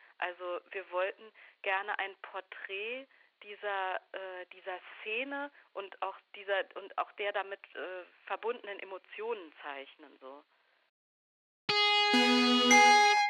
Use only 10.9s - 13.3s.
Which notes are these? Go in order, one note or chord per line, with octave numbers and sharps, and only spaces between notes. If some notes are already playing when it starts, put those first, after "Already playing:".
G#4
B3
G#5 C7